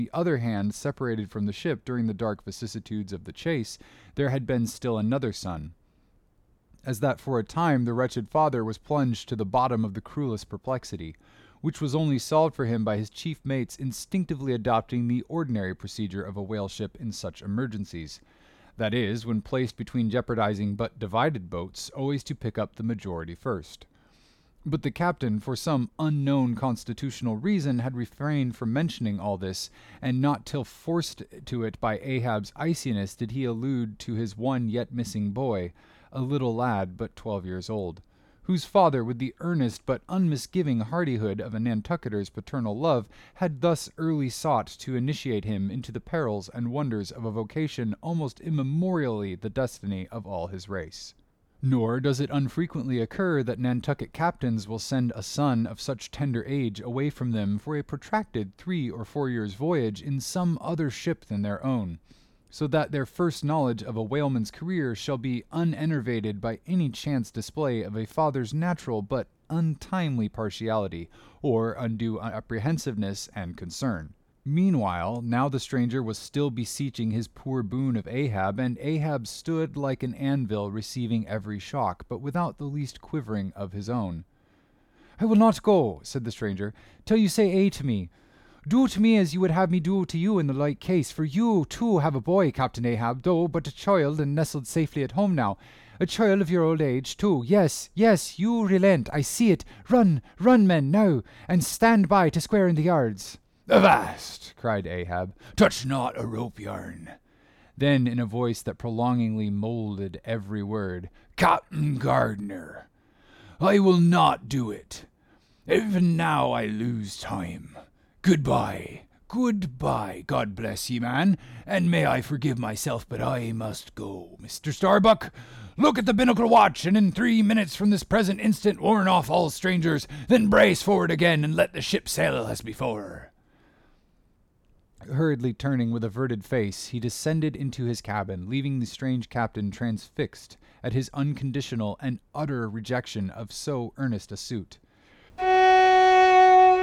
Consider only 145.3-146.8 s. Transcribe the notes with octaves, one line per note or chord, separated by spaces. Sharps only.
F#4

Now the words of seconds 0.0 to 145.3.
the other hand separated from the ship during the dark vicissitudes of the chase, there had been still another son. As that for a time the wretched father was plunged to the bottom of the cruelest perplexity which was only solved for him by his chief mates instinctively adopting the ordinary procedure of a whale ship in such emergencies. That is, when placed between jeopardizing but divided boats, always to pick up the majority first. But the captain, for some unknown constitutional reason, had refrained from mentioning all this, and not till forced to it by Ahab's iciness did he allude to his one yet missing boy, a little lad but twelve years old whose father, with the earnest but unmisgiving hardihood of a Nantucketer's paternal love, had thus early sought to initiate him into the perils and wonders of a vocation almost immemorially the destiny of all his race. Nor does it unfrequently occur that Nantucket captains will send a son of such tender age away from them for a protracted three or four years' voyage in some other ship than their own so that their first knowledge of a whaleman's career shall be unenervated by any chance display of a father's natural but untimely partiality, or undue apprehensiveness and concern. Meanwhile, now the stranger was still beseeching his poor boon of Ahab, and Ahab stood like an anvil receiving every shock, but without the least quivering of his own. I will not go, said the stranger, till you say A to me. Do to me as you would have me do to you in the like case, for you too have a boy, Captain Ahab, though but a child and nestled safely at home now. A child of your old age, too. Yes, yes, you relent. I see it. Run, run, men, now, and stand by to square in the yards. Avast! cried Ahab. Touch not a rope yarn. Then, in a voice that prolongingly moulded every word, Captain Gardiner, I will not do it. Even now I lose time. Goodbye. Goodbye. God bless ye, man. And may I forgive myself, but I must go. Mr. Starbuck, look at the binnacle watch, and in three minutes from this present instant warn off all strangers, then brace forward again and let the ship sail as before. Hurriedly turning with averted face, he descended into his cabin, leaving the strange captain transfixed at his unconditional and utter rejection of so earnest a suit.